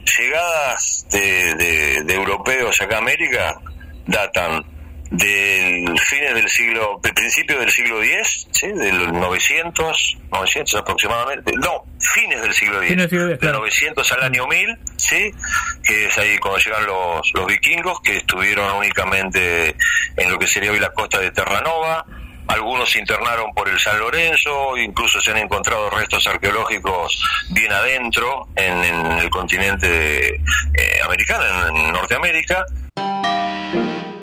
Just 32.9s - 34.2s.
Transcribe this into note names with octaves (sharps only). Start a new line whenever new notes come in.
G3
D#4 G4 F5 D6 A#6
F3 G#3 A#3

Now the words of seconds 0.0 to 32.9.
llegadas de, europeos acá a América datan del fines del siglo, del principio del siglo X, ¿sí? del 900, 900 aproximadamente, no, fines del siglo X, del 900 al año 1000, ¿sí? que es ahí cuando llegan los, los vikingos, que estuvieron únicamente en lo que sería hoy la costa de Terranova, algunos se internaron por el San Lorenzo, incluso se han encontrado restos arqueológicos bien adentro en, el continente eh, americano, en, Norteamérica,